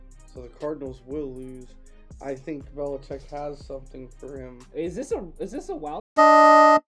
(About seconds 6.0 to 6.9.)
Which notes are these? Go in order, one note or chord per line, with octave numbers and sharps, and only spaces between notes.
D4 D#5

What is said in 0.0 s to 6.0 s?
So the Cardinals will lose. I think Belichick has something for him. Is this a is this a wow?